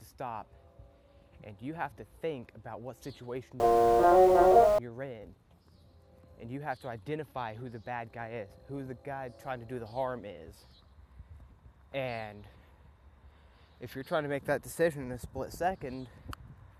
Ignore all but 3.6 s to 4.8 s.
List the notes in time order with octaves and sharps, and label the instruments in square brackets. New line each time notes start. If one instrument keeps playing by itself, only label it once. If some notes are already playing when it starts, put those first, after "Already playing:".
Already playing: [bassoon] A#2
F3
F#3
F#3
F3
F#3
A#3
G#3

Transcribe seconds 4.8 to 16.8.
you're in. And you have to identify who the bad guy is, who the guy trying to do the harm is. And if you're trying to make that decision in a split second,